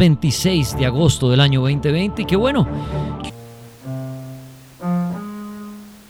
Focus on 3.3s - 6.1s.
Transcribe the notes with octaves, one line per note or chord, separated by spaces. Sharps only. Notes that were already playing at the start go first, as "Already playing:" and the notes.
Already playing: A#2
C3
F3
G#3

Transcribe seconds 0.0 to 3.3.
26 de agosto del año 2020 y qué bueno que